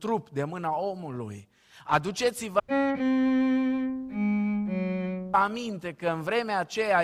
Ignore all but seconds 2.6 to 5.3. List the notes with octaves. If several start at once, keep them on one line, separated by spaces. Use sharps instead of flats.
C#4
C4
G#3
F#3